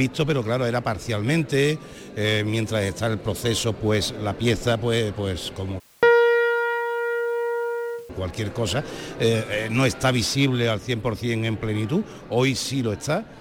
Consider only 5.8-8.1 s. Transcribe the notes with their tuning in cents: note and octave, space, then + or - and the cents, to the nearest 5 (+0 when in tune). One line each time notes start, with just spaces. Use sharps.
A#4 +20